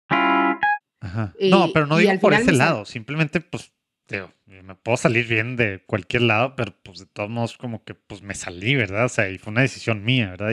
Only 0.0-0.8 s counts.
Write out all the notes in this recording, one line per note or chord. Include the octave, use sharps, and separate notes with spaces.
G3 C#4 E4 F4
G#5